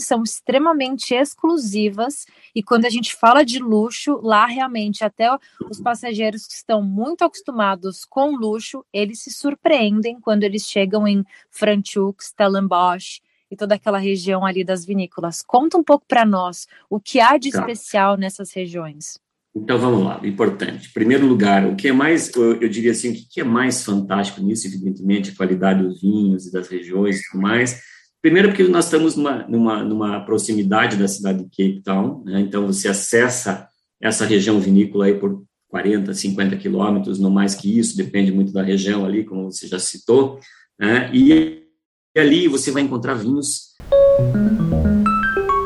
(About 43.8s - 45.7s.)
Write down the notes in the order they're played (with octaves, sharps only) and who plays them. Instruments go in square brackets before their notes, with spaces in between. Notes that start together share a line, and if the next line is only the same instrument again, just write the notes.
[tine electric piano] C#5
B2
G#3
A3
E3
D#2
G#3
E6
G6
G4
C#6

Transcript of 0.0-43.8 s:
são extremamente exclusivas e quando a gente fala de luxo, lá realmente até os passageiros que estão muito acostumados com luxo, eles se surpreendem quando eles chegam em Franschhoek, Stellenbosch e toda aquela região ali das vinícolas. Conta um pouco para nós o que há de tá. especial nessas regiões. Então vamos lá, importante. Em primeiro lugar, o que é mais, eu, eu diria assim, o que é mais fantástico nisso, evidentemente, a qualidade dos vinhos e das regiões e tudo mais. Primeiro, porque nós estamos numa, numa, numa proximidade da cidade de Cape Town, né? então você acessa essa região vinícola aí por 40, 50 quilômetros, não mais que isso, depende muito da região ali, como você já citou, né? e, e ali você vai encontrar vinhos